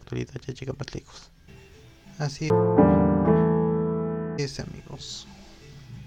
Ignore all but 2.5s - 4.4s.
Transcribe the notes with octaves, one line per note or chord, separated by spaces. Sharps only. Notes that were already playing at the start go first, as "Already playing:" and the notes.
Already playing: A2 F3 A3
E2 D3 G3 A#3
E3 A3